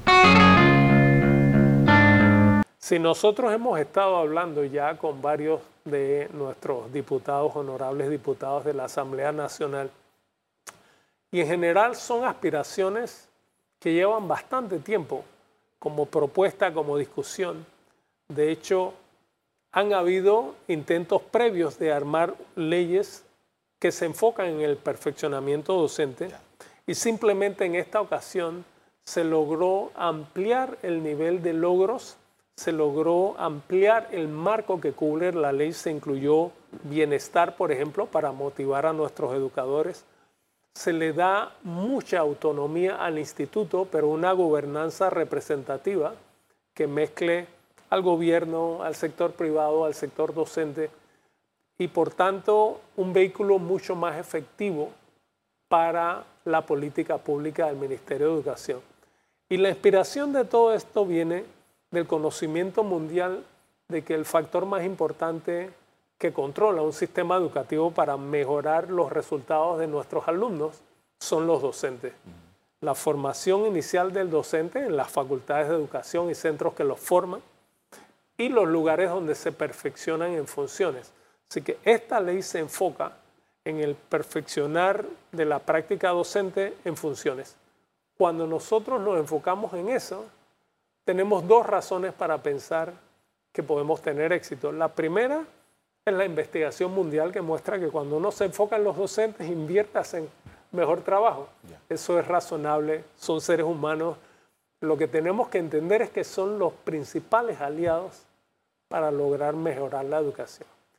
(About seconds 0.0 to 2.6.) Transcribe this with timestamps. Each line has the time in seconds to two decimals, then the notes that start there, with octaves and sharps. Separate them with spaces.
0.08 F#4
0.24 F#2 G#4
0.35 A4
0.40 G#4
0.56 C#2 F4
0.90 C#2
1.22 C#2
1.54 C#2
1.88 G#2 D4
2.20 G#2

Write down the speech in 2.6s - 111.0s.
Si nosotros hemos estado hablando ya con varios de nuestros diputados, honorables diputados de la Asamblea Nacional, y en general son aspiraciones que llevan bastante tiempo como propuesta, como discusión. De hecho, han habido intentos previos de armar leyes que se enfocan en el perfeccionamiento docente y simplemente en esta ocasión se logró ampliar el nivel de logros, se logró ampliar el marco que cubre la ley, se incluyó bienestar, por ejemplo, para motivar a nuestros educadores. Se le da mucha autonomía al instituto, pero una gobernanza representativa que mezcle al gobierno, al sector privado, al sector docente y por tanto un vehículo mucho más efectivo para la política pública del Ministerio de Educación. Y la inspiración de todo esto viene del conocimiento mundial de que el factor más importante que controla un sistema educativo para mejorar los resultados de nuestros alumnos son los docentes. La formación inicial del docente en las facultades de educación y centros que los forman y los lugares donde se perfeccionan en funciones. Así que esta ley se enfoca en el perfeccionar de la práctica docente en funciones. Cuando nosotros nos enfocamos en eso, tenemos dos razones para pensar que podemos tener éxito. La primera es la investigación mundial que muestra que cuando uno se enfoca en los docentes, inviertas en mejor trabajo. Eso es razonable, son seres humanos. Lo que tenemos que entender es que son los principales aliados para lograr mejorar la educación.